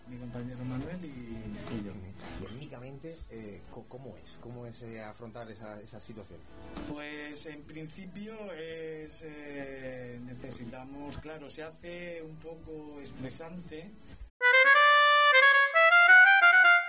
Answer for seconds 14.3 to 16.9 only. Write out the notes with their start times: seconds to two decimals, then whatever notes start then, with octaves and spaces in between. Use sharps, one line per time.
14.43 B4
14.53 C5
14.65 C#5
14.75 D5
15.33 C5
15.42 C#5
15.53 C#5
15.75 E5
15.91 F5
16.08 F#5
16.25 G5
16.42 F5
16.52 F#5
16.64 F5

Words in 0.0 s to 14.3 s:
mi compañero Manuel y, y yo Y étnicamente, eh, ¿cómo es? ¿Cómo es eh, afrontar esa, esa situación? Pues en principio es, eh, necesitamos, claro, se hace un poco estresante.